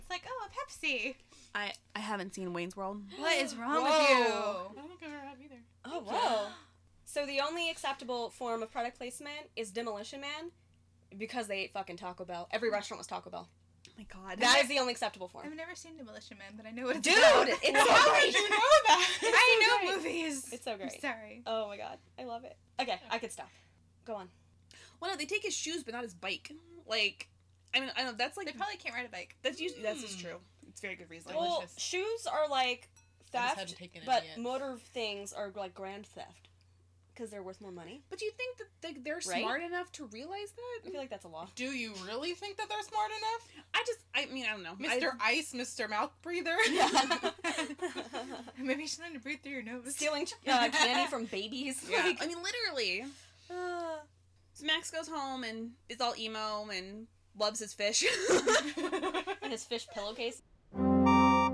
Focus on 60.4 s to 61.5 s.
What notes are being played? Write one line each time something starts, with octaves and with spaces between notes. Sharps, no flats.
F2 G3 C4
A#5 D6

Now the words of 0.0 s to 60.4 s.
It's like, oh, a Pepsi. I I haven't seen Wayne's World. What is wrong Whoa. with you? I you? don't think I ever have either. Oh wow. So the only acceptable form of product placement is Demolition Man because they ate fucking Taco Bell. Every restaurant was Taco Bell. Oh my god. That is the only acceptable form. I've never seen Demolition Man, but I know what it's Dude, about. it's How so did great. you know that? I know great. movies. It's so I'm great. sorry. Oh my god, I love it. Okay, I could stop. Go on. well, no, they take his shoes, but not his bike. Like, I mean, I know that's like They probably can't ride a bike. that's usually that's just Mm. true. It's very good reason. Delicious. Well, shoes are like theft, hadn't taken it but motor things are like grand theft because they're worth more money. But do you think that they, they're Right? smart enough to realize that? I feel like that's a law. Do you really think that they're smart enough? I just, I mean, I don't know. Mr. I, Ice, Mr. Mouth Breather? Yeah. Maybe you should learn to breathe through your nose. Stealing uh, candy from babies. yeah, Like, I mean, literally. uh, So Max goes home and is all emo and loves his fish. and his fish pillowcases.